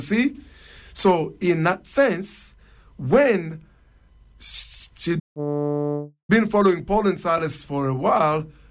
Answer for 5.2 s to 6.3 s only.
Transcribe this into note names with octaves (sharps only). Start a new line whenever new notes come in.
D3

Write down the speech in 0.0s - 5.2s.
see? So, in that sense, when she'd